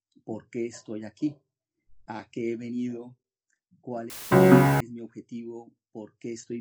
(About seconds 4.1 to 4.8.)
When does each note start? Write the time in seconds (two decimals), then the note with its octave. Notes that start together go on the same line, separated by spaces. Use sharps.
4.32 C#2 F#3
4.52 C#3